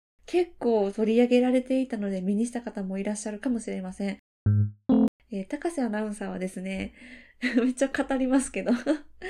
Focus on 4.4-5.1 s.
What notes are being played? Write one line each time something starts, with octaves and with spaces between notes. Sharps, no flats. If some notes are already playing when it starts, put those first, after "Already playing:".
G#2
A3 C4